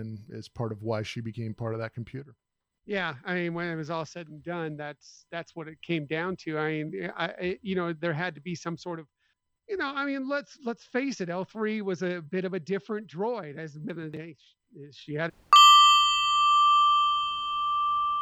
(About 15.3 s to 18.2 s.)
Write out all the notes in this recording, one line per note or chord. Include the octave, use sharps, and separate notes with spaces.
D6 G7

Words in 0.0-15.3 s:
and is part of why she became part of that computer. Yeah, I mean, when it was all said and done, that's that's what it came down to. I mean, I, you know, there had to be some sort of, you know, I mean, let's let's face it, L three was a bit of a different droid. As she had